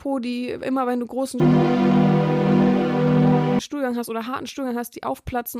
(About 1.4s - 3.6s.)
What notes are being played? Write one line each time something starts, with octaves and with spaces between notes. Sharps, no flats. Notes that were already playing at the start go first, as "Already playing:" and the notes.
Already playing: D#3 G3 B3 F4
F4